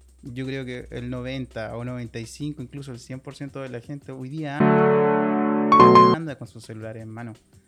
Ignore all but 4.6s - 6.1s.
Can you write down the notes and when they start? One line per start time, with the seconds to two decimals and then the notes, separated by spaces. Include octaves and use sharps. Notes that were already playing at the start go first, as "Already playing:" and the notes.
Already playing: D3 F#3 A3
5.72 C#6
5.79 B2 F#3 A3 C6
5.95 C6